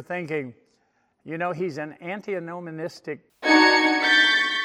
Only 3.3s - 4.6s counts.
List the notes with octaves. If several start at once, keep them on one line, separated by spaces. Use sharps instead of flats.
D4 D#4 F#4 G#6 C#7
C#6 G6 A6 B6